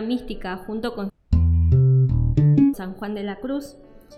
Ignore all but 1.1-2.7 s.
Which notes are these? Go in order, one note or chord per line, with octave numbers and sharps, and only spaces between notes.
E2
C3
D#1
D3
C#4